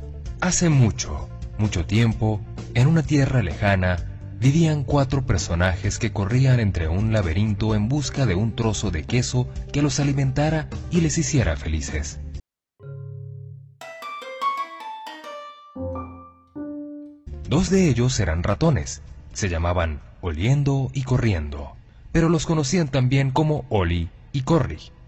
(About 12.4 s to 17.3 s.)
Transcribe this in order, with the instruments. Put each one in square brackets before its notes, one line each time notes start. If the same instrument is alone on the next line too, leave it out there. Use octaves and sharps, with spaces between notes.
[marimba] G#2 C#3
[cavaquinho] E5
D6
C5
C#6
E4
A5
D#4
D5
[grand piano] F2
D6
D4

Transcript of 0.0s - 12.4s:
Hace mucho, mucho tiempo, en una tierra lejana, vivían cuatro personajes que corrían entre un laberinto en busca de un trozo de queso que los alimentara y les hiciera felices.